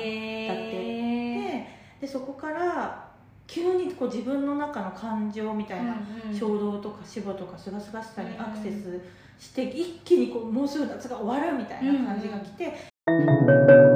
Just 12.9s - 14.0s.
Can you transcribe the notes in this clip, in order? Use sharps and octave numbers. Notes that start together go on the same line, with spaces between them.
E3 E5
D3
C#3 E5
B2 D3
C#5
B2 D3 C#5